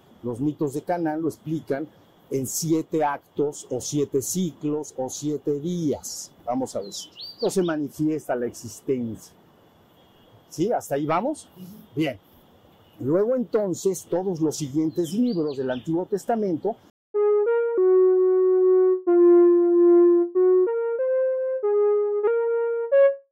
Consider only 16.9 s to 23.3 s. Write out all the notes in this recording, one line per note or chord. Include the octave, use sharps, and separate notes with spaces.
G#4
A#4
F#4
F4
F#4
A#4
C5
G#4
G#4
A#4
C#5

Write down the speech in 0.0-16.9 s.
Los mitos de Canaán lo explican en siete actos o siete ciclos o siete días. Vamos a ver. No se manifiesta la existencia. ¿Sí? ¿Hasta ahí vamos? Bien. Luego entonces todos los siguientes libros del Antiguo Testamento